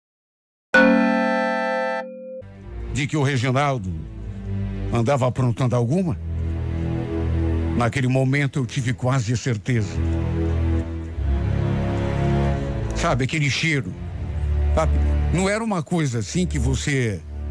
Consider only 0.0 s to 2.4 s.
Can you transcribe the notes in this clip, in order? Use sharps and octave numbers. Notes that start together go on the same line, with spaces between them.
G3 A#3 C#4 C5 E5 G5 A5 F#6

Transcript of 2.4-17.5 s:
de que o Reginaldo andava aprontando alguma, naquele momento eu tive quase certeza. Sabe, aquele cheiro. Sabe? Não era uma coisa assim que você